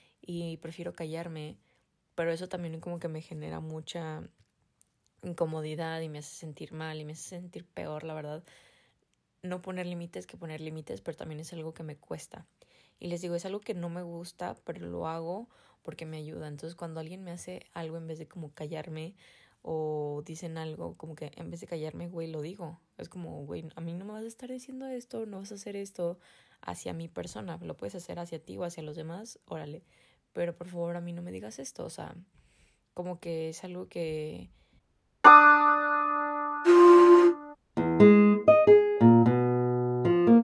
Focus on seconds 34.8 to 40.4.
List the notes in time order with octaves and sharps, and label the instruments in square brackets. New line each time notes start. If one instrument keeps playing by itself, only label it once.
[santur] D4 D6 D#6
[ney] F4
[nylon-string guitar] E2
G#3
D#5
G#4
A#2
B2
F3
A#3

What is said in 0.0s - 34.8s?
y prefiero callarme. Pero eso también como que me genera mucha incomodidad y me hace sentir mal y me hace sentir peor, la verdad no poner límites que poner límites, pero también es algo que me cuesta. Y les digo, es algo que no me gusta, pero lo hago porque me ayuda. Entonces, cuando alguien me hace algo en vez de como callarme o dicen algo, como que en vez de callarme, güey, lo digo. Es como, güey, a mí no me vas a estar diciendo esto, no vas a hacer esto hacia mi persona, lo puedes hacer hacia ti o hacia los demás, órale. Pero por favor, a mí no me digas esto, o sea, como que es algo que